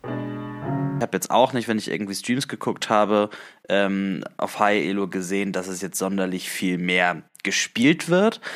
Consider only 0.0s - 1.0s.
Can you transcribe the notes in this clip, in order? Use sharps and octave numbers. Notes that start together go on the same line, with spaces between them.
B2 G#3 D4
D2 C#3 F#3